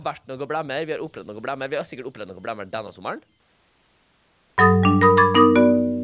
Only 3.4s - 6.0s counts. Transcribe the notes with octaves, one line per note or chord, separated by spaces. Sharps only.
G2 F#3 A4 D#6 A6
G3 D4
A#4 B5 D#6
B5 C#6 D6 G#6 A6
B3 D#4 A#4 D6 D#6
B3 F#4 D5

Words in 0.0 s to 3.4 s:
vært noen blemmer. Vi har opplevd noen blemmer. Vi har sikkert opplevd noen blemmer denne sommeren.